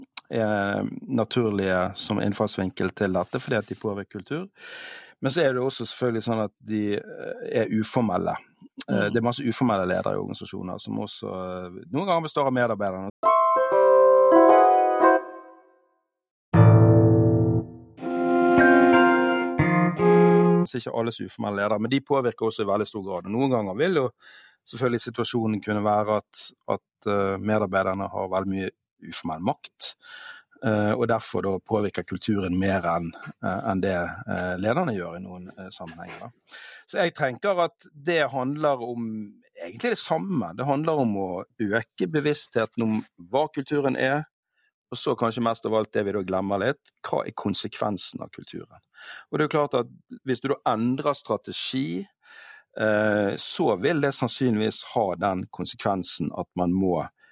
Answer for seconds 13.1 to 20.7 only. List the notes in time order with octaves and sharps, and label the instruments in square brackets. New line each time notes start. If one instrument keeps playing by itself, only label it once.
[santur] E5 C6 C#6
C5
G3
E4 F#4
G#4 B4 D#5 F#5
E4 F#4 C5
[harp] E1 A2 D5
[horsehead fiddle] C4 F4
[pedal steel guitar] C#4 D#5 G6
A#4 C5 F5
D#3 F3 F4
[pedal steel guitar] F3 [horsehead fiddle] G#4